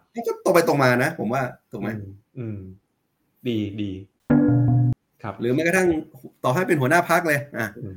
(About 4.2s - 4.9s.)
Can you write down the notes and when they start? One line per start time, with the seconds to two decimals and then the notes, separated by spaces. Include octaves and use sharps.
4.30 D3 B3 D4
4.48 B2
4.68 B2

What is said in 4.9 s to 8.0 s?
ครับ หรือแม้กระทั่งต่อให้เป็นหัวหน้าพักเลย อะ